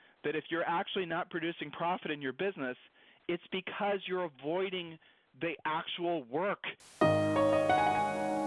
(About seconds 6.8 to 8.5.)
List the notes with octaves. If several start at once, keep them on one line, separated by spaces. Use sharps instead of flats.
G#1 G#2 D#3 D#5
C#5
D#5
F#5
G#5
F#5
G#5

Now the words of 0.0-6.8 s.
that if you're actually not producing profit in your business it's because you're avoiding the actual work.